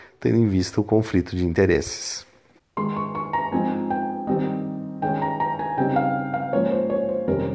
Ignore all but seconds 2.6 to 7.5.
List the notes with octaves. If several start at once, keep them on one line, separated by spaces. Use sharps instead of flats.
G#2 D#3 G#3 C6
C#6
C#6
A#5
G#2 F3 C4 D#4 G#5
G5
D#3 G3 C4 D#4 D#5
D#3 G#3 C#4 G5
A#5
A#5
G#5
C#3 G3 C4 D#4 G5
F5
F5
G#2 F3 A#3 C#4 C#5
C5
C#5
C5
F2 C3 D#3 G3 C#4 A#4